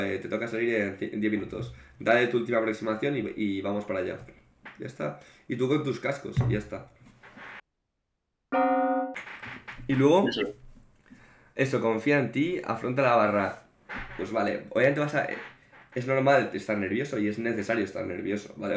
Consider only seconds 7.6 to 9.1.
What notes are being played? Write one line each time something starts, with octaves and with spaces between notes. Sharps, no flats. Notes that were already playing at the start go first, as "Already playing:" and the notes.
C4 C#4 C5 F#5 A#5 D#6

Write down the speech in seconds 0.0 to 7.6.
eh, te toca salir en ci- en 10 minutos, dale tu última aproximación y, y vamos para allá. Ya está. Y tú con tus cascos, ya está.